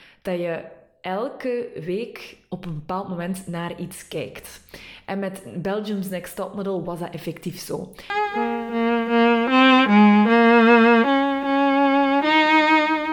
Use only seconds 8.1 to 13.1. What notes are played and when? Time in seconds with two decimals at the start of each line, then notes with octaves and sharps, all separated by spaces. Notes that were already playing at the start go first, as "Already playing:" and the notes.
Already playing: G#4
8.33 A#3
8.72 A#3
9.10 A#3
9.50 C4
9.89 G#3
10.28 A#3
11.06 C#4
11.45 C#4
12.24 D#4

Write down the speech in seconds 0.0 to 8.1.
Dat je elke week op een bepaald moment naar iets kijkt. En met Belgium's Next Top Model was dat effectief zo.